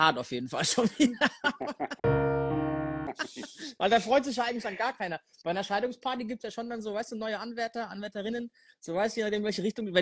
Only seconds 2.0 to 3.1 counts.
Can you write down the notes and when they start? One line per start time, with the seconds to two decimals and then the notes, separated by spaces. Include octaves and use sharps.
2.04 C#2 A#4
2.50 D#3